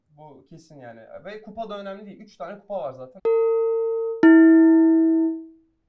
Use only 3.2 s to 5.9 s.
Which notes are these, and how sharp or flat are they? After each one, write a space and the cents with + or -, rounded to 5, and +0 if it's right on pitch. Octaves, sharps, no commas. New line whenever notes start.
A#4 -45
E4 -25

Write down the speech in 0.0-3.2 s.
Bu kesin yani. Ve kupa da önemli değil. 3 tane kupa var zaten.